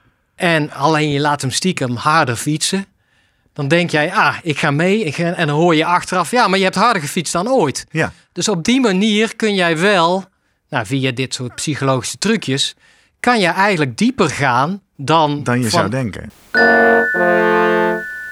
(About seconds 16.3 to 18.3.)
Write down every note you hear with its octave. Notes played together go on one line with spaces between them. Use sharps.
F#2 A2 A#3 F#6 A6
F3 A3